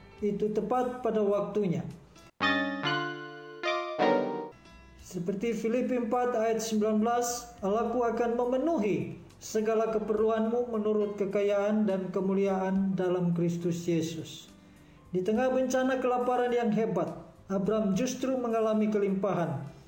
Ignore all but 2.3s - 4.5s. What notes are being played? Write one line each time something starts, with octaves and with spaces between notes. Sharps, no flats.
G2 C#4 D#5 A6
D3 F4 F#6
F4 D#5 D6
D3 D#3 F#3 G3 B3 A#4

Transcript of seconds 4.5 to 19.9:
Seperti Filipi 4 ayat 19, Allahku akan memenuhi segala keperluanmu menurut kekayaan dan kemuliaan dalam Kristus Yesus. Di tengah bencana kelaparan yang hebat, Abraham justru mengalami kelimpahan,